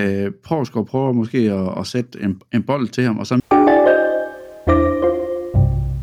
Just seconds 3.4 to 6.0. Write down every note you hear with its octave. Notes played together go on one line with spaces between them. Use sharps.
D4 F#4 G#4 G5 D6
E4 F#4 D5 G#5 A6
C5 D#5 G6
E2 D4 E4 C5 D6 A#6
F4 C5
B1 G2 C3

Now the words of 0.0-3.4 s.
Øh, Porsgaard prøver måske at, at sætte en, en bold til ham, og så har